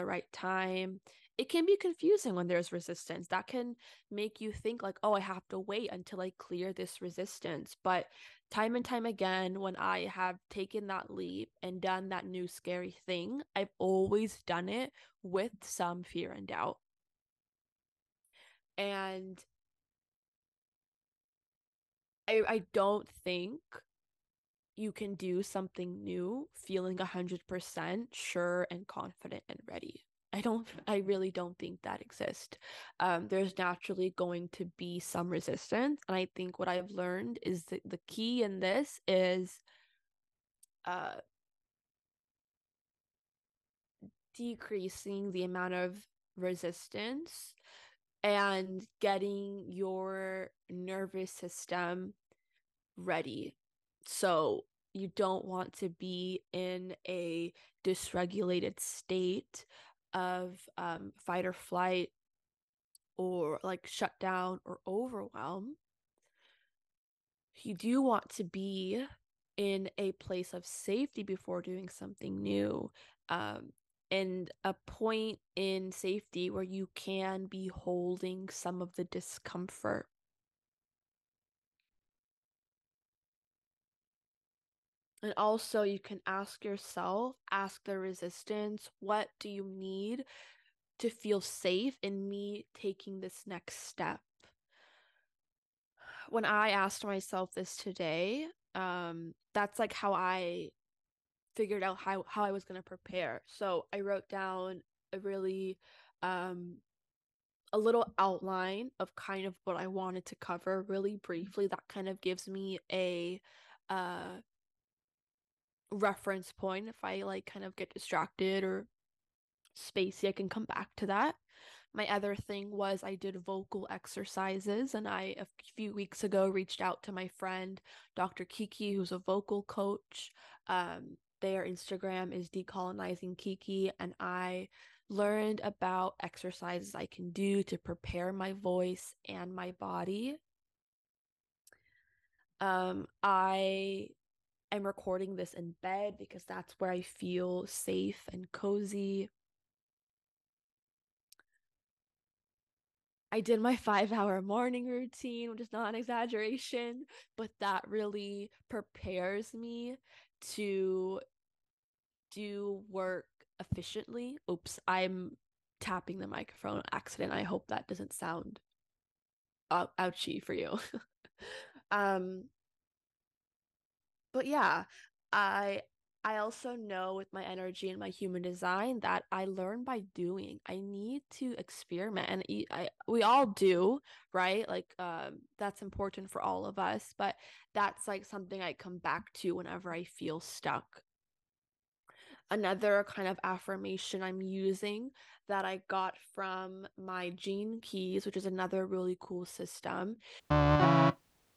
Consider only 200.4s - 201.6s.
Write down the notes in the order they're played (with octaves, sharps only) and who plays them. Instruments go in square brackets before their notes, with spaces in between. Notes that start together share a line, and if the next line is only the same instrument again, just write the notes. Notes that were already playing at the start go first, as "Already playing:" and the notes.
[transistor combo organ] D2 D3
C#3 E3 F#4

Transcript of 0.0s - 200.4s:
right time. It can be confusing when there's resistance. That can make you think like, "Oh, I have to wait until I clear this resistance." But time and time again when I have taken that leap and done that new scary thing, I've always done it with some fear and doubt. And I I don't think you can do something new feeling 100% sure and confident and ready. I don't I really don't think that exists. Um, there's naturally going to be some resistance. And I think what I've learned is that the key in this is uh decreasing the amount of resistance and getting your nervous system ready so you don't want to be in a dysregulated state of um, fight or flight or like shut down or overwhelm. You do want to be in a place of safety before doing something new. Um, and a point in safety where you can be holding some of the discomfort And also, you can ask yourself, ask the resistance, what do you need to feel safe in me taking this next step? When I asked myself this today, um, that's like how I figured out how how I was going to prepare. So I wrote down a really um a little outline of kind of what I wanted to cover really briefly that kind of gives me a uh reference point if I like kind of get distracted or spacey, I can come back to that. My other thing was I did vocal exercises, and I a few weeks ago reached out to my friend Dr. Kiki, who's a vocal coach. Um, their Instagram is decolonizing Kiki, and I learned about exercises I can do to prepare my voice and my body. Um, I am recording this in bed because that's where I feel safe and cozy. I did my five hour morning routine, which is not an exaggeration, but that really prepares me to do work efficiently. Oops, I'm tapping the microphone accident. I hope that doesn't sound uh, ouchy for you. um, but yeah, I I also know with my energy and my human design that I learn by doing. I need to experiment and I we all do, right? Like um that's important for all of us, but that's like something I come back to whenever I feel stuck. Another kind of affirmation I'm using that I got from my Gene Keys, which is another really cool system,